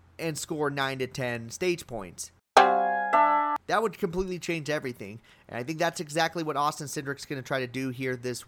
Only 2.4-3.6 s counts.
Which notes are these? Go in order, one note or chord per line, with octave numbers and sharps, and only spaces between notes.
G3 C4 F#4 F5 G#5
D4 E5